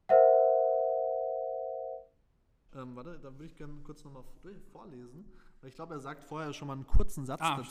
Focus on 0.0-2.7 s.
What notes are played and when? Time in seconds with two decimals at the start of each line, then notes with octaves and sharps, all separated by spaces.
0.09 A#4 C5 E5 F#5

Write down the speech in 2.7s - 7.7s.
Ähm, warte, da würde ich gerne kurz nochmal vorlesen. Weil ich glaube, er sagt vorher schon mal einen kurzen Satz Ah, dazu.